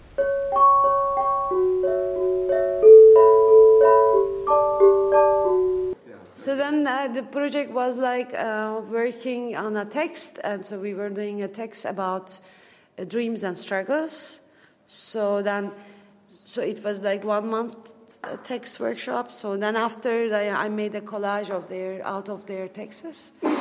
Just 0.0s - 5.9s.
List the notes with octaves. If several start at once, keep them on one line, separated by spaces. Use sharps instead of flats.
C#5
G5 C#6
C#5
G5 C#6
F#4
C#5 E5
F#4
C#5 E5
A4
C#5 E5 B5
A4
C#5 E5 B5
G4
D5 A5 D6
G4
D5 A5 D6
F#4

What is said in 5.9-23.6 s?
Yeah. So then uh, the project was like uh, working on a text, and so we were doing a text about uh, dreams and struggles. So then, so it was like one month text workshop. So then after I, I made a collage of their out of their texts.